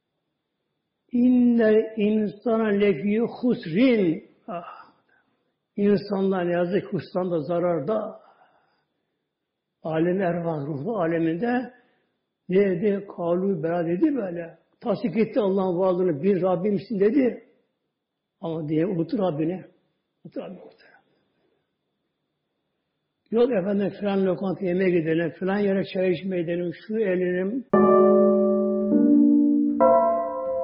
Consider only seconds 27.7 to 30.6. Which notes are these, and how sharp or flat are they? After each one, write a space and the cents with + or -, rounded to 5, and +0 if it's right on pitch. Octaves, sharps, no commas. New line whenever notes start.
G#3 +15 F#4 +0 D5 +0
A#3 +0 D4 -10
C5 +0 E5 +40 B5 -15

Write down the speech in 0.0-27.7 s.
İnne insana lefî husrin Ah. İnsanlar ne yazık ki hırstan zararda alem ervah ruhu aleminde ne dedi? Kalu bera dedi böyle. Tasdik etti Allah'ın varlığını. Bir Rabbimsin dedi. Ama diye unuttu Rabbini. Unuttu Rabbini. Yok efendim filan lokanta yemeğe gidelim, filan yere çay içmeye gidelim, şu elinim,